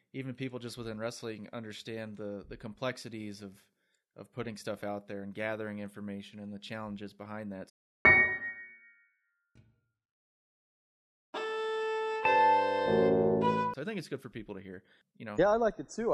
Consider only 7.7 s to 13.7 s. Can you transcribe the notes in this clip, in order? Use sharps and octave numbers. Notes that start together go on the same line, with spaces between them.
A#6 C#7
A4
G2 C5 A5
A1 F#2
B4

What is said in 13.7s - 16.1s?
So I think it's good for people to hear. You know, Yeah, I like it too.